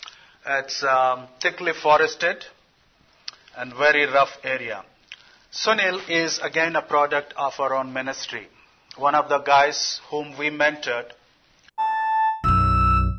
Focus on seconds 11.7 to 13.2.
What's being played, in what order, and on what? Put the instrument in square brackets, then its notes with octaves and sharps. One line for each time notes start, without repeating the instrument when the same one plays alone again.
[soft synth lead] A5
[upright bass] B1 F#2 [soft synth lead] E6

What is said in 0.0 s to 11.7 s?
It's um, thickly forested and very rough area. Sunil is again a product of our own ministry. One of the guys whom we mentored